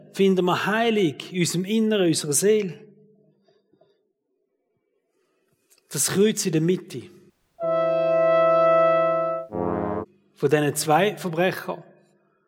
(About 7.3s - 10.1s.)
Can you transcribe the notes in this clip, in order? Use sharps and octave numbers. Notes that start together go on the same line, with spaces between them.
E3 F4 C5 E5
F2 G#2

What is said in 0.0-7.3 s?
finden wir Heilig in unserem Inneren, in unserer Seele. Das Kreuz in der Mitte